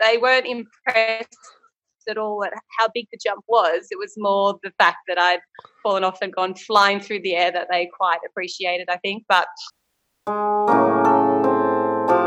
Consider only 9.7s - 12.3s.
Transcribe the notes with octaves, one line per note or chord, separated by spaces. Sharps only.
G#3
A2 C#3 F#3 A#3
A4
C4
F3 G4 A5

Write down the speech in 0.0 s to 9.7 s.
They weren't impressed at all at how big the jump was. It was more the fact that I'd fallen off and gone flying through the air that they quite appreciated, I think. But